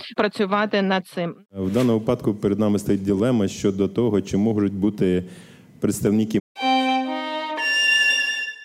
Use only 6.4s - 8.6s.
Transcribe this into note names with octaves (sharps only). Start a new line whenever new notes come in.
C4 G5
D#4
A6 F7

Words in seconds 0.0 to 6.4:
працювати над цим в даному випадку. Перед нами стоїть дилема щодо того, чи можуть бути представники